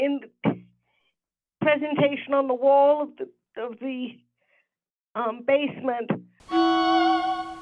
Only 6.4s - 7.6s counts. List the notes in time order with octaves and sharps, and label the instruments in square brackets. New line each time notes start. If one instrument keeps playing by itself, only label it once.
[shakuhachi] E4 [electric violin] F#5 C#6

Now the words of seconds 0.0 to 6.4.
in presentation on the wall of the of the um, basement.